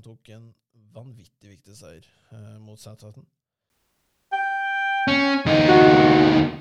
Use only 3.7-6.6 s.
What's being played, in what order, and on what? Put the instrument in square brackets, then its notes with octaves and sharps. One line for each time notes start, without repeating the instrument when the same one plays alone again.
[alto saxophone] G5
[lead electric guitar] C#4
D2 D#4
[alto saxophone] F#4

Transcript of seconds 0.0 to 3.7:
tok en vanvittig viktig seier eh, mot Southampton.